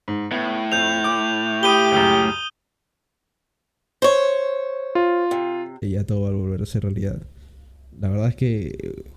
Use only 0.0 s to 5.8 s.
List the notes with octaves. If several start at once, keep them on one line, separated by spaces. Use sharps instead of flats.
G#2
A2 B3
F2 G6 F7
D6
G4 B5 D6 D#6 D#7 G7
C#2 F#2
C5 C#5
F4
C3